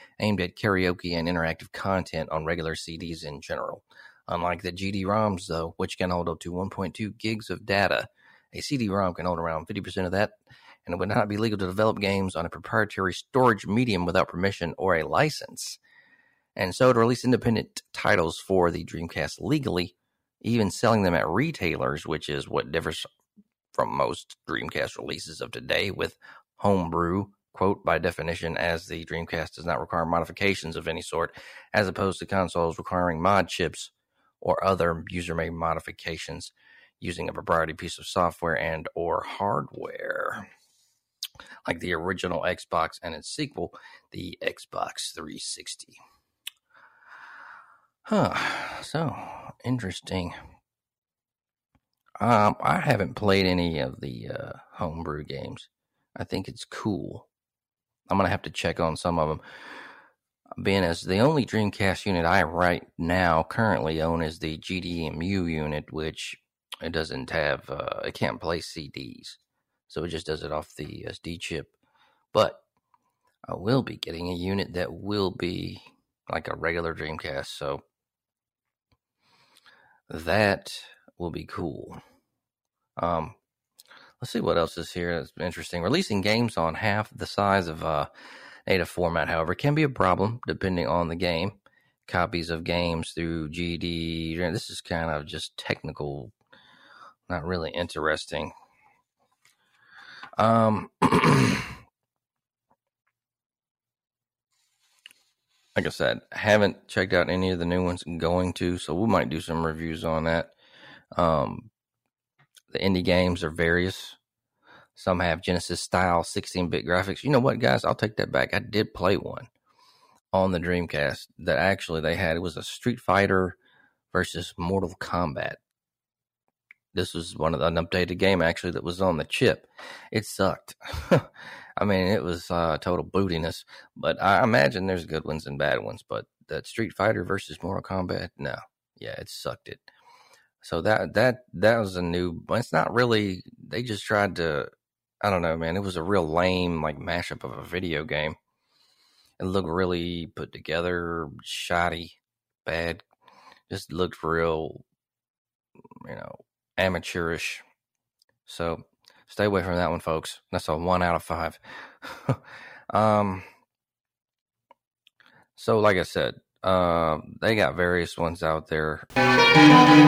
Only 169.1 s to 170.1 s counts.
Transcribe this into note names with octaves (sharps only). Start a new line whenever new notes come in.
B2
A#4
D3
B3
D3